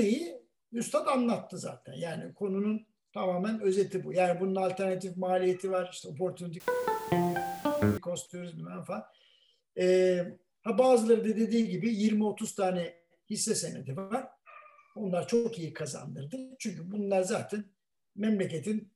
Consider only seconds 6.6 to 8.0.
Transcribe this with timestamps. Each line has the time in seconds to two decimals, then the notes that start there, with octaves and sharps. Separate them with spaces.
6.68 B4
6.88 A4
7.12 F3
7.36 G5
7.65 D4
7.82 G#2